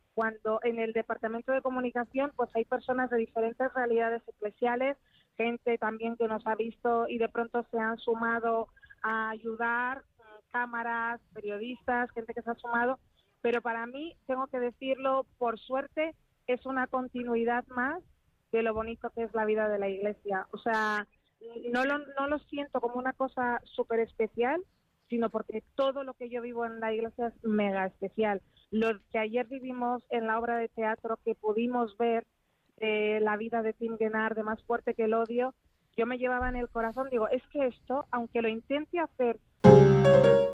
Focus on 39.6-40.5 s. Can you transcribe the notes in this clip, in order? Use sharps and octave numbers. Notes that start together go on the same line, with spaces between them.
C#2 C3 G3 G#4 C5
C#5
C5
A#4 C#5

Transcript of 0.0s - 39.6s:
cuando en el departamento de comunicación pues hay personas de diferentes realidades eclesiales, gente también que nos ha visto y de pronto se han sumado a ayudar, mm, cámaras, periodistas, gente que se ha sumado, pero para mí tengo que decirlo, por suerte es una continuidad más de lo bonito que es la vida de la iglesia. O sea, no lo, no lo siento como una cosa súper especial, sino porque todo lo que yo vivo en la iglesia es mega especial. Lo que ayer vivimos en la obra de teatro que pudimos ver de la vida de Tim Guenard, de Más fuerte que el odio, yo me llevaba en el corazón, digo, es que esto, aunque lo intente hacer